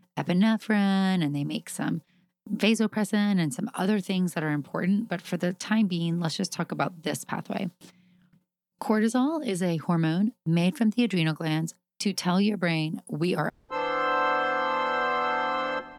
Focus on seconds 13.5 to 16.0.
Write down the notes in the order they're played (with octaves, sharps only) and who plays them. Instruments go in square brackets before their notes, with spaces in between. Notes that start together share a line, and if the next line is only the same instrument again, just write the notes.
[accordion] E3 B3 D4 C5 C6 E6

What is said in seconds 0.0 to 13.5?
epinephrine and they make some vasopressin and some other things that are important. But for the time being, let's just talk about this pathway. Cortisol is a hormone made from the adrenal glands to tell your brain we are